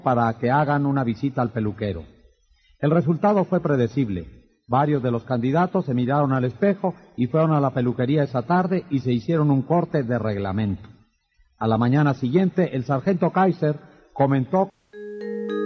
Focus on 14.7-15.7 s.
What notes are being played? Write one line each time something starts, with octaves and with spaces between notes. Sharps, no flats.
G#3 G#4
G#3 A#4
D#4 G#4